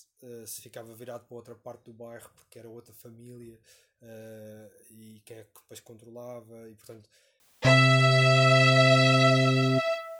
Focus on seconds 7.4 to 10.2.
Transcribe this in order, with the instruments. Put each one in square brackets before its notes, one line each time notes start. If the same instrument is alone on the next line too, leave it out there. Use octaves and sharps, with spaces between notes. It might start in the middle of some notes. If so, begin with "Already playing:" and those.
[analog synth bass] C3 [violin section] E5